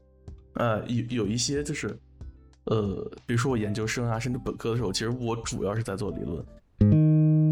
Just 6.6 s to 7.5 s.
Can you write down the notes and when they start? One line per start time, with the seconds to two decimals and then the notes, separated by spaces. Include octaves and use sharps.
6.81 G#2
6.92 D#3